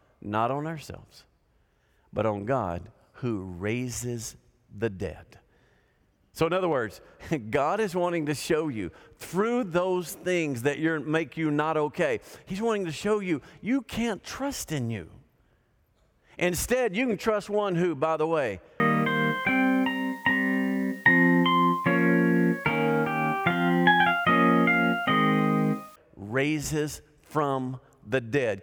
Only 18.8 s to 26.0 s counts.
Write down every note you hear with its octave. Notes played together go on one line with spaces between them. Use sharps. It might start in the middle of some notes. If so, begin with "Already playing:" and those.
Already playing: D#3 G3 A#3 D#5
C5
G3 C4 G5
A#5
G3 C4 A#5
F3 C4 A#5
C6
F3 A#3 C#4 C#5
D#3 A#3 C#4 A#4
G4
F3 C4 F5
G#5
G5
F5
F3 A#3 C#4 D#5
F5
D#3 G#3 C4 D#5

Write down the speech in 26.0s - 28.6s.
raises from the dead.